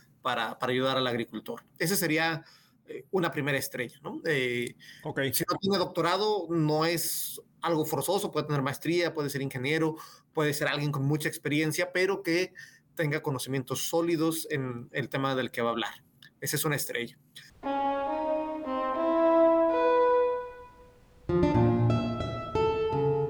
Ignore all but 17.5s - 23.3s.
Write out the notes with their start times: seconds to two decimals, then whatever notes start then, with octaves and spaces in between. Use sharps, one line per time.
17.64 C#4
18.09 D#4
18.65 C4
18.96 E4
19.70 B4
21.29 F3
21.43 D4
21.54 A#2
21.90 E5
22.20 E5
22.55 A4
22.92 C#3